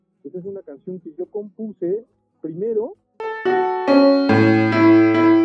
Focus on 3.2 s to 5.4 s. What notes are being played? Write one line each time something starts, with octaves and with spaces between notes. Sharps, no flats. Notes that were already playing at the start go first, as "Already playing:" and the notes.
Already playing: A4
F#4
C#4
A2
E4
E4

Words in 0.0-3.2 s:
pues es una canción que yo compuse primero